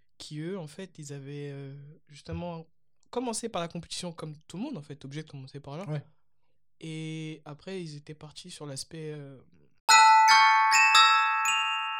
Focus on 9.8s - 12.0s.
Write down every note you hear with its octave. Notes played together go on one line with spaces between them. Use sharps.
A5 E6 F#6 B6 D#7
C#6 F6 G6 A6 C#7
G#6 A#6 D#7 E7
D#6 E6 G#6 A#6
D#7 F7